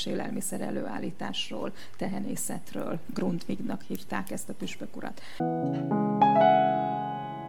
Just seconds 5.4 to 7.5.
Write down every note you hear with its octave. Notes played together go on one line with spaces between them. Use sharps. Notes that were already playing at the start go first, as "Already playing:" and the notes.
Already playing: E3 B3 F#5
C#3
G#3
C#3 G#5
E5
F#5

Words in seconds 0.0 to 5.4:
élelmiszer előállításról, tehenészetről. Grundvignak hívták ezt a püspök urat.